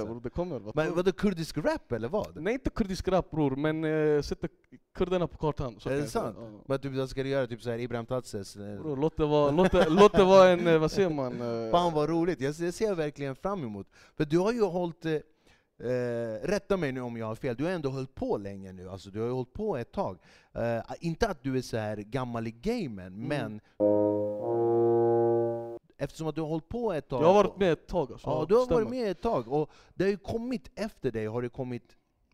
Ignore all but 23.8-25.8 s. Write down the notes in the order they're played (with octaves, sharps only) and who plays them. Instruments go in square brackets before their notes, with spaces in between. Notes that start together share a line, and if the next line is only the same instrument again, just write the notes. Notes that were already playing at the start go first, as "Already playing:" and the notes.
Already playing: [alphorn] G#2
A#2